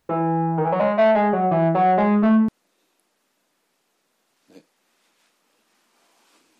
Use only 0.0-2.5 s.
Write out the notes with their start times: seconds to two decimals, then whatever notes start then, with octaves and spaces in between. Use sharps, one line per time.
0.09 E3
0.57 D#3
0.64 E3
0.72 F#3
0.80 G#3
0.98 A3
1.15 G#3
1.33 F#3
1.51 E3
1.75 F#3
1.98 G#3
2.22 A3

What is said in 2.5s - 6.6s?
ね、